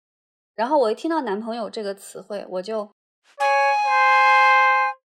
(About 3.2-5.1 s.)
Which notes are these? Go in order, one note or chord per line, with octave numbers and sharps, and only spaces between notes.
C#5 G#5
C5